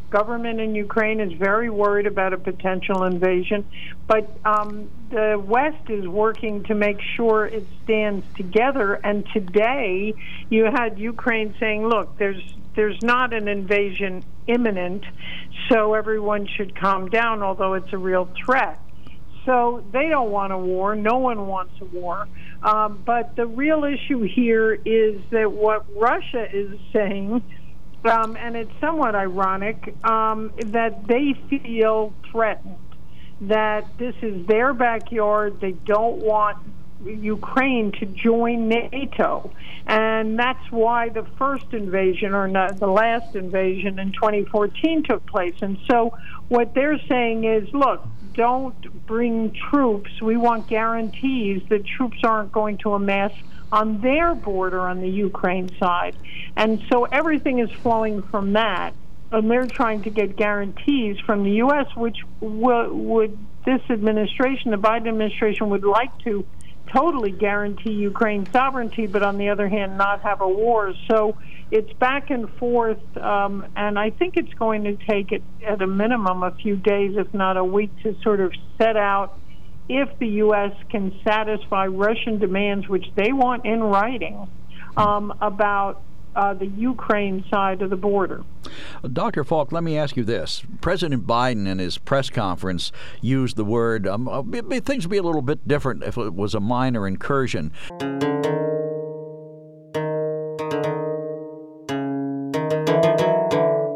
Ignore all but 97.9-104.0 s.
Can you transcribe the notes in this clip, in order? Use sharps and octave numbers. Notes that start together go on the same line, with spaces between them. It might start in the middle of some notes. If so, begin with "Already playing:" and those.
Already playing: F3
C#3
D3
D#3
D#3
D#3
D3
D#3
C#3
D#3
D#3
D3 E3
D#3 F3
E3 F#3
D3 E3